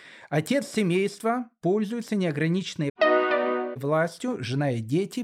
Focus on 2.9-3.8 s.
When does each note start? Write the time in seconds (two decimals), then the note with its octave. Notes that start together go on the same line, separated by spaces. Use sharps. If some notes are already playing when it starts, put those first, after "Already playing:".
3.01 B3 D#4 F#4 D#5
3.31 D5